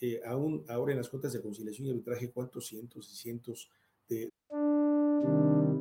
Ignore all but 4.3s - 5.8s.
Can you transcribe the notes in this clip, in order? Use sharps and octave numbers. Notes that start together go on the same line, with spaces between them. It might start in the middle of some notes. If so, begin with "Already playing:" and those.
D4
C3 D#3 G3 D4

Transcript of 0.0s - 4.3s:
eh, aún ahora en las cuentas de conciliación y arbitraje, cuántos cientos y cientos de,